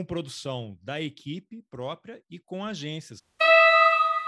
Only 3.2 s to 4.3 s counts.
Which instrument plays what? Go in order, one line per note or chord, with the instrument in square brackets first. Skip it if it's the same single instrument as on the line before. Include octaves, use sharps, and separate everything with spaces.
[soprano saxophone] E5 [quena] D#6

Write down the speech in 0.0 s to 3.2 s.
produção da equipe própria e com agências.